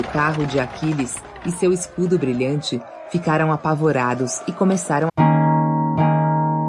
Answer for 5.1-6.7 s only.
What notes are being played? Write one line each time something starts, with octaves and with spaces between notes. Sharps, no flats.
D#3 A#3 C#4 G#4
D#3 A#3 C#4 G#4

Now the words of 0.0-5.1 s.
o carro de Aquiles e seu escudo brilhante, ficaram apavorados e começaram